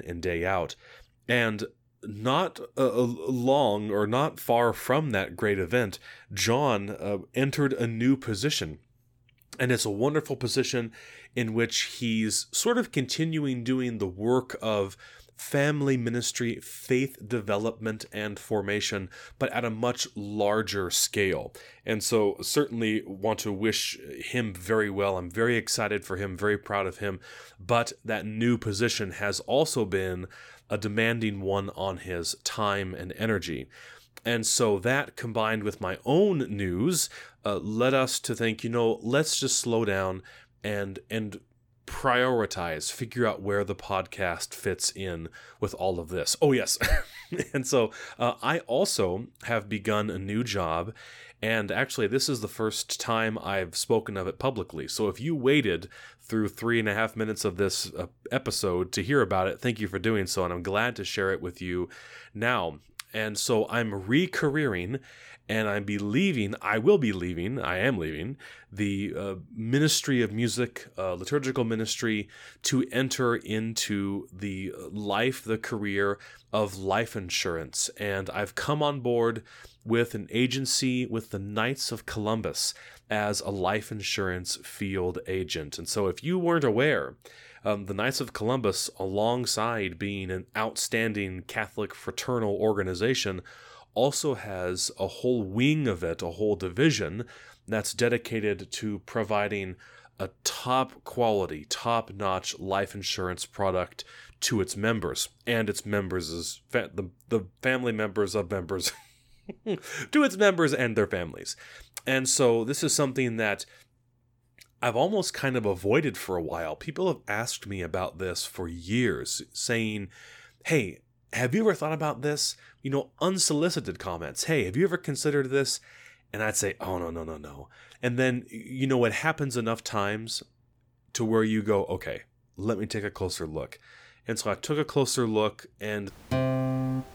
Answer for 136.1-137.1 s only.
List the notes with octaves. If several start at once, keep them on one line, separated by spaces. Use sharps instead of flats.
C3